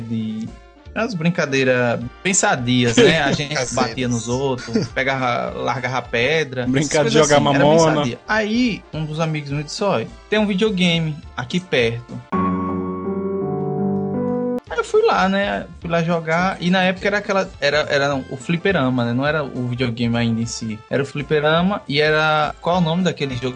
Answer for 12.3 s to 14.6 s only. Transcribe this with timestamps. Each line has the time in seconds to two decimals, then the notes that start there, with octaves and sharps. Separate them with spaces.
12.32 F#2 C#6
12.69 F#2
13.04 G3
13.41 D3
13.78 G2
14.14 B3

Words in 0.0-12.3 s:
De as brincadeiras pensadias, né? A gente batia nos outros, pegava, largava pedra. Brincar de jogar assim, mamona. Aí, um dos amigos me disse: olha, tem um videogame aqui perto.